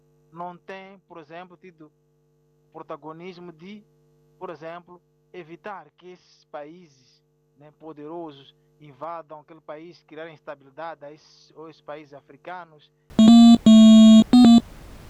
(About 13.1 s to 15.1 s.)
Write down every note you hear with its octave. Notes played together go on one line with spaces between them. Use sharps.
A3
A#3
A3
B3
A#3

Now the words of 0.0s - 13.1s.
não tem, por exemplo, tido protagonismo de, por exemplo, evitar que esses países né, poderosos invadam aquele país, criarem instabilidade a esses, a esses países africanos,